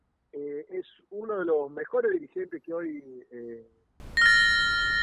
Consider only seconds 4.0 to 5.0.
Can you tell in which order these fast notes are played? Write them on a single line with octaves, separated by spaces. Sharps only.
A#6 F6 A6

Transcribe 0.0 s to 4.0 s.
eh, es uno de los mejores dirigentes que hoy eh,